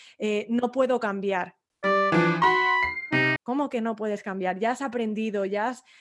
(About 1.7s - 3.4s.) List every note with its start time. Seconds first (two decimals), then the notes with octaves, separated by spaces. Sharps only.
1.84 G3 D5
2.12 E3 F3 D4
2.42 F#4 B5 C6
2.83 C7
3.12 C3 D#4